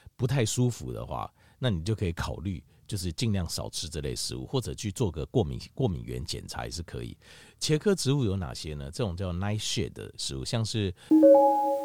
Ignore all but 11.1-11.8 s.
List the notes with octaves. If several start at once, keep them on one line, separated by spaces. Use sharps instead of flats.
D#4
C#5
G#5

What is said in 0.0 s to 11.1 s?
不太舒服的话，那你就可以考虑。就是尽量少吃这类食物，或者去做个过敏过敏原检查也是可以。茄科植物有哪些呢？这种叫 nightshade 的食物，像是